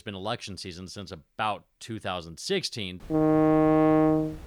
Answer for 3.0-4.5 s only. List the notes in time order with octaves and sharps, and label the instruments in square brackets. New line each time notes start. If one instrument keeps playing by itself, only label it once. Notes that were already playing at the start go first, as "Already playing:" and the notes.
[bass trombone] D#3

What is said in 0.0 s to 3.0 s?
been election season since about 2016,